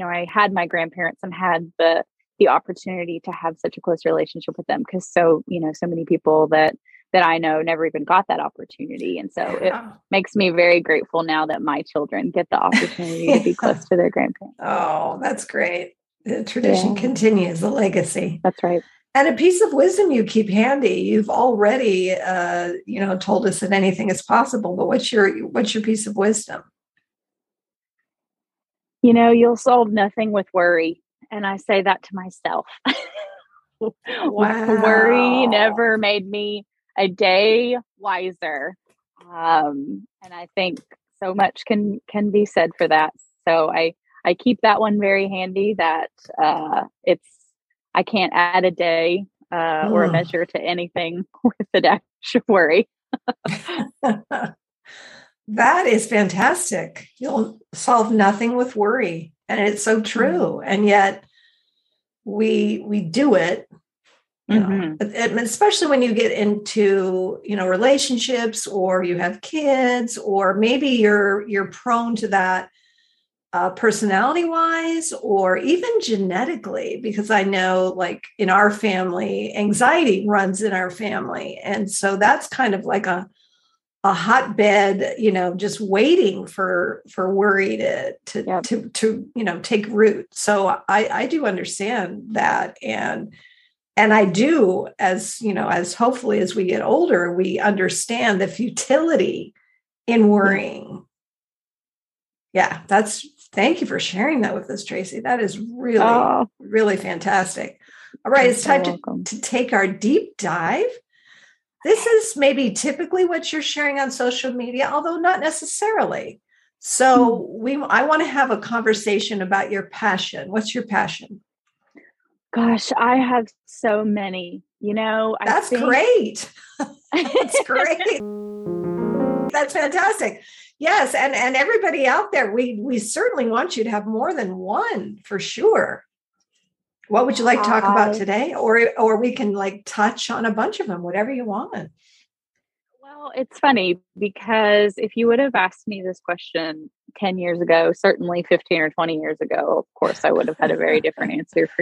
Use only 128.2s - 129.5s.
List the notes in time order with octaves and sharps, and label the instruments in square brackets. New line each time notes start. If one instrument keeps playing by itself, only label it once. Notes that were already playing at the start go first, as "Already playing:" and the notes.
Already playing: [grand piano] G#3
F3
F3
A#3
G#3
C#4
C4